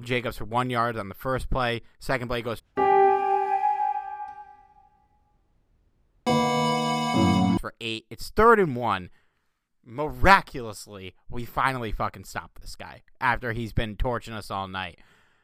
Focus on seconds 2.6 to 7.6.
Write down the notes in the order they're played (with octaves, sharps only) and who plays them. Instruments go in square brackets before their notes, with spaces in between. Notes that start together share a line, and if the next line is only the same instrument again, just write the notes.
[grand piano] G4 [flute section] G5 G#5
[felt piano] D#3 B4 [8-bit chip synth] A#3 F#5 B5
[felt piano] F#2 A2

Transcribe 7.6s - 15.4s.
for eight. It's third and one. Miraculously, we finally fucking stop this guy after he's been torching us all night.